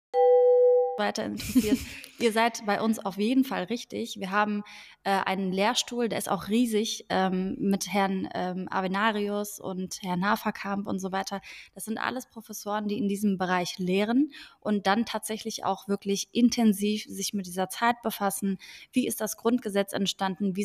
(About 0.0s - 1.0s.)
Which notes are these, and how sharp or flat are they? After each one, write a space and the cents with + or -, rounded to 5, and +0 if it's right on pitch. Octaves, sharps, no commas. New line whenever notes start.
B4 +0 G5 +20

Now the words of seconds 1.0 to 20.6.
weiter interessiert, ihr seid bei uns auf jeden Fall richtig. Wir haben äh, einen Lehrstuhl, der ist auch riesig ähm, mit Herrn ähm, Avenarius und Herrn Haferkamp und so weiter. Das sind alles Professoren, die in diesem Bereich lehren und dann tatsächlich auch wirklich intensiv sich mit dieser Zeit befassen. Wie ist das Grundgesetz entstanden? Wie